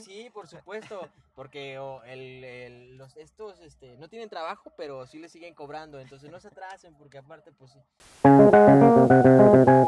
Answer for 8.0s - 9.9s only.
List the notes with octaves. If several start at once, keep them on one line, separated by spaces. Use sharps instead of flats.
C#3 G#5
G#3
G#3 F#5
C#3
A#3
C3
C3 F#5
C3
G#3
C3
C3 G#5